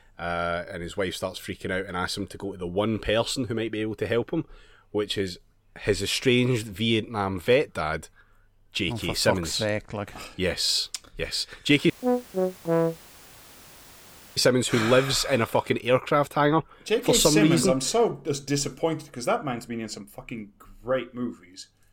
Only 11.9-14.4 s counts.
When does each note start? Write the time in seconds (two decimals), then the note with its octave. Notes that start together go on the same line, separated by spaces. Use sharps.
12.04 B3
12.36 F#3
12.68 E3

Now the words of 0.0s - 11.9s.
uh, and his wife starts freaking out and asks him to go to the one person who might be able to help him, which is his estranged Vietnam vet dad, J.K. Oh, Simmons. sake like Yes, yes, J.K.